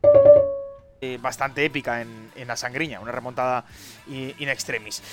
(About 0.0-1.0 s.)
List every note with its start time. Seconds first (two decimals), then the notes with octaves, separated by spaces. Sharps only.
0.04 D5
0.14 C#5
0.25 D5
0.36 C#5